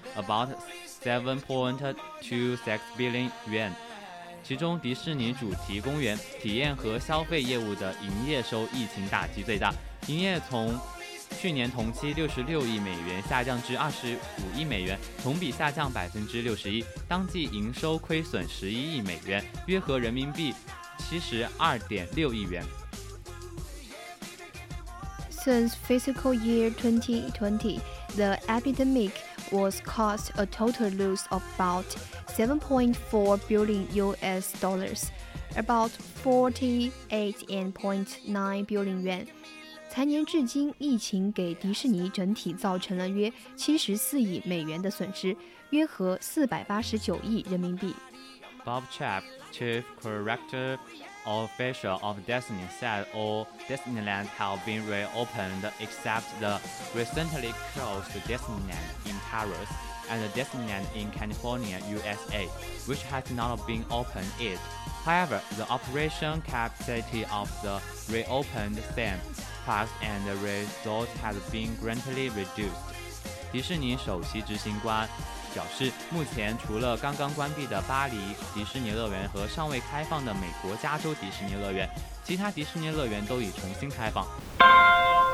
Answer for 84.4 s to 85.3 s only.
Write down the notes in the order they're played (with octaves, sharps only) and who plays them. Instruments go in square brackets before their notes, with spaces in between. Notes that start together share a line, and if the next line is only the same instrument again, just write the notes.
[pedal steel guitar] C5 F5